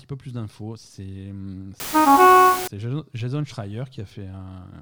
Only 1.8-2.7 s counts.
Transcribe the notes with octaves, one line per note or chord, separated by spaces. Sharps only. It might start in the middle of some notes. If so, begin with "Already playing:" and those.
D#4
C#4
F#4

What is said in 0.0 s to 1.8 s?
petit peu plus d'infos. C'est